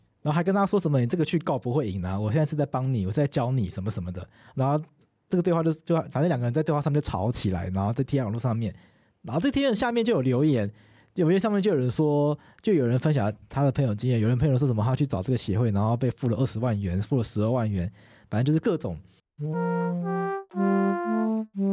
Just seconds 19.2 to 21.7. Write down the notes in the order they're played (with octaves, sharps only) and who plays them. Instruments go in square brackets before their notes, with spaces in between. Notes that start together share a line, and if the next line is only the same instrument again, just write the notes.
[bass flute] D3
D#3
[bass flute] F3 [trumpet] A#4
[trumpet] G4
[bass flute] G3 [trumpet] F4
[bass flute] A3
G3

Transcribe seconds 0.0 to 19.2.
然后还跟他说什么？你这个去告不会赢啊！我现在是在帮你，我是在教你什么什么的。然后这个对话就就反正两个人在对话上面就吵起来，然后在贴在网络上面，然后这天下面就有留言，有些上面就有人说，就有人分享他的朋友经验，有人朋友说什么他去找这个协会，然后被付了二十万元，付了十二万元，反正就是各种